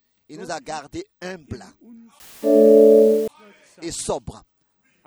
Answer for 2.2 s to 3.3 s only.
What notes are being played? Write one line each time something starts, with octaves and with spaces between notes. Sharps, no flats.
A3 D4 A4 C#5 D5 E5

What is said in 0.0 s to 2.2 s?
il nous a gardés humbles